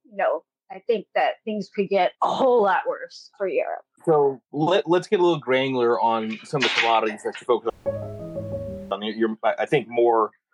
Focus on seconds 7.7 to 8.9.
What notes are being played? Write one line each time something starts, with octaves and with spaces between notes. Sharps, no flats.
G#2 C#5
D#5
G#3 E5
E3 D#5
G#2 C#5
D#2 C#5
G3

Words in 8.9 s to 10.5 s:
on. You're, I think, more